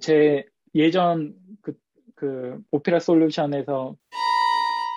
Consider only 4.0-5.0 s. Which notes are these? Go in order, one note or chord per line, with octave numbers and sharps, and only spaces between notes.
A#5 B5